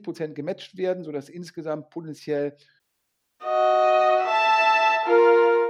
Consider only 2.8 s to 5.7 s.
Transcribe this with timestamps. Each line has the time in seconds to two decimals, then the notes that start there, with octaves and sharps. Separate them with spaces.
3.44 F#4 D#5
4.23 E5 A5
5.06 F4 A#4